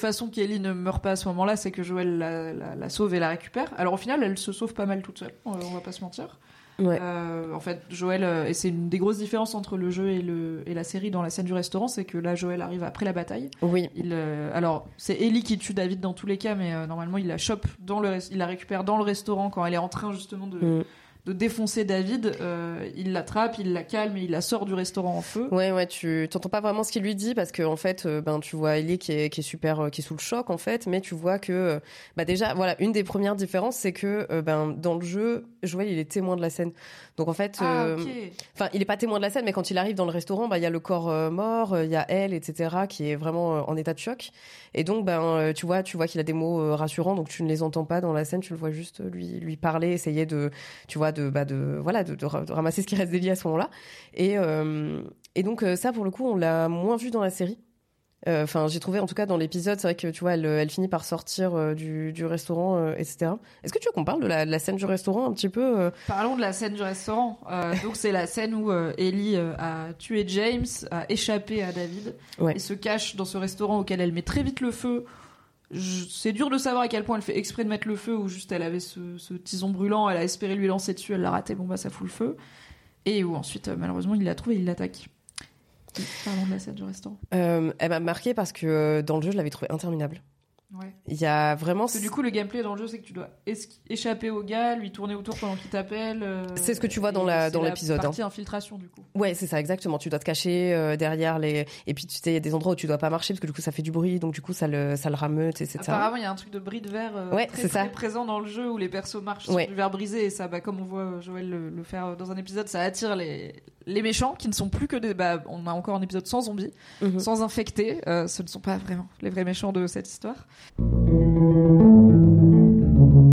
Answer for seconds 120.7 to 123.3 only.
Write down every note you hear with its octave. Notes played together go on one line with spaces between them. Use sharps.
A#1
A#1
E3
E3
E3
E3
E3
A3
G#2
E3
G#2
E3
A3
E1
D2
C#3
C#3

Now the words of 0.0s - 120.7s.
façon qu'Ellie ne meurt pas à ce moment-là, c'est que Joël la, la- la sauve et la récupère. Alors au final, elle se sauve pas mal toute seule, on, on va pas se mentir. ouais. Euh, en fait, Joël, euh, et c'est une des grosses différences entre le jeu et, le, et la série dans la scène du restaurant, c'est que là, Joël arrive après la bataille. oui. Il, euh, alors, c'est Ellie qui tue David dans tous les cas, mais euh, normalement, il la chope dans le, il la récupère dans le restaurant quand elle est en train justement de, Mm. De défoncer David, euh, il l'attrape, il la calme et il la sort du restaurant en feu. Ouais, ouais, tu t'entends pas vraiment ce qu'il lui dit parce que en fait, euh, ben tu vois Ellie qui est qui est super, euh, qui est sous le choc en fait, mais tu vois que euh, bah déjà voilà une des premières différences c'est que ben dans le jeu, Joël il est témoin de la scène, donc en fait, Ah euh, enfin il est pas témoin de la scène, mais quand il arrive dans le restaurant, bah il y a le corps euh, mort, euh, il y a elle, etc. qui est vraiment euh, en état de choc, et donc ben tu vois, tu vois qu'il a des mots rassurants, donc tu ne les entends pas dans la scène, tu le vois juste lui lui parler, essayer de, tu vois, de bah de voilà de, de ra- de ramasser ce qui reste d'Ellie à ce moment-là, et euh, et donc ça pour le coup on l'a moins vu dans la série. Euh, Enfin, j'ai trouvé en tout cas dans l'épisode, c'est vrai que tu vois, elle, elle finit par sortir euh, du, du restaurant, euh, etc. Est-ce que tu veux qu'on parle de la, de la scène du restaurant un petit peu Parlons de la scène du restaurant. Euh, donc c'est la scène où euh, Ellie a tué James, a échappé à David Ouais. et se cache dans ce restaurant auquel elle met très vite le feu. C'est dur de savoir à quel point elle fait exprès de mettre le feu ou juste elle avait ce, ce tison brûlant, elle a espéré lui lancer dessus, elle l'a raté, bon bah ça fout le feu. Et où ensuite malheureusement il l'a trouvé, il l'attaque. Euh, Elle m'a marqué parce que euh, dans le jeu, je l'avais trouvé interminable. Ouais. Il y a vraiment. Parce que du coup le gameplay dans le jeu c'est que tu dois échapper au gars, lui tourner autour pendant qu'il t'appelle. euh, C'est ce que tu vois dans la- c'est dans l'épisode, hein. Partie infiltration du coup. Ouais, c'est ça, exactement. Tu dois te cacher euh, derrière les. Et puis tu sais, il y a des endroits où tu dois pas marcher parce que du coup ça fait du bruit, donc du coup ça le ça le rameute, etc. Apparemment, il y a un truc de bris de verre euh, Ouais, très, c'est très ça. présent dans le jeu où les persos marchent Ouais. sur du verre brisé et ça, bah, comme on voit Joël le, le faire dans un épisode, ça attire les, les méchants qui ne sont plus que des, bah, on a encore un épisode sans zombies, Mhm. sans infectés, ce ne sont pas vraiment les vrais méchants de cette histoire.